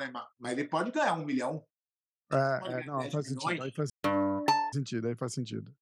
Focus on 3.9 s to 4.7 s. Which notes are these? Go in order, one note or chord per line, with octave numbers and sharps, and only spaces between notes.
G2
A5